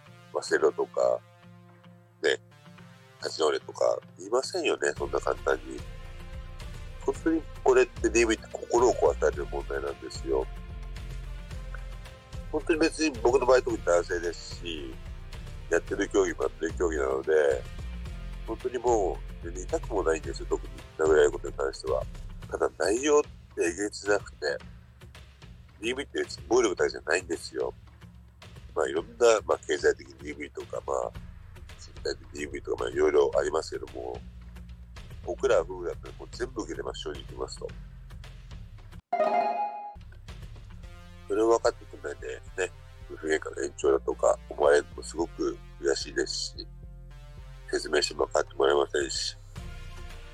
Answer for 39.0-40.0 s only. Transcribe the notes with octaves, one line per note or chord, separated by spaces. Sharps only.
F5
D#5
G#5
F5
G#5